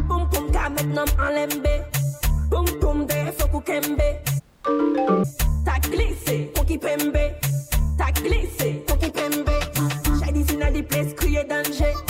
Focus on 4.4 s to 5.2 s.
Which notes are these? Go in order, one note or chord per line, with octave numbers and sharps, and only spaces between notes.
D4 A#4 C#5 D6
D4 E4 A4
C5 G5
F#3 G3 F#4 G4 A4 B4